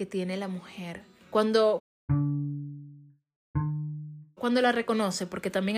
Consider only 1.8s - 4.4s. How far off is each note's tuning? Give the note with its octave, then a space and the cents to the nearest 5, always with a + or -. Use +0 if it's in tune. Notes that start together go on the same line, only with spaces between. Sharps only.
D3 -30
D3 +45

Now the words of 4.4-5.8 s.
cuando la reconoce, porque también